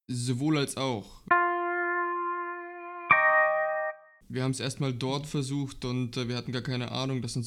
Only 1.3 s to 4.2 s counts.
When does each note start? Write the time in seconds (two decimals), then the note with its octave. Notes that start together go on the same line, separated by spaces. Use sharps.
1.31 F4
3.11 D#5 G5 A#5 C#6 D6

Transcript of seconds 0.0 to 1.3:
Sowohl als auch.